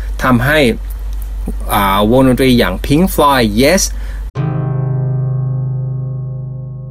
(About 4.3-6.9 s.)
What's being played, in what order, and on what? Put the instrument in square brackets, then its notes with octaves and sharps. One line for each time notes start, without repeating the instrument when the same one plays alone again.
[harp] G#1 C3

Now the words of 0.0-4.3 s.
ทำให้ วงดนตรีอย่าง Pink Floyd Yes